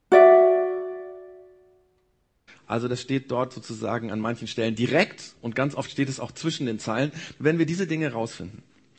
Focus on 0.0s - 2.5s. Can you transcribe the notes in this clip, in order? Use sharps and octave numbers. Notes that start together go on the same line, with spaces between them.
F#4 D5 E5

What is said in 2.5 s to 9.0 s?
Also das steht dort sozusagen an manchen Stellen direkt und ganz oft steht es auch zwischen den Zeilen, wenn wir diese Dinge rausfinden.